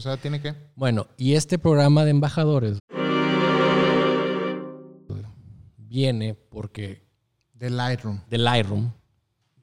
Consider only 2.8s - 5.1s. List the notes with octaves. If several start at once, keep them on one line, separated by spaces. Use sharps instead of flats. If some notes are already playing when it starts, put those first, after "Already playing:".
D#3 F#3 C4 G4 A#4 D5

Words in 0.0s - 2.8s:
sea, tiene que... Bueno, y este programa de embajadores,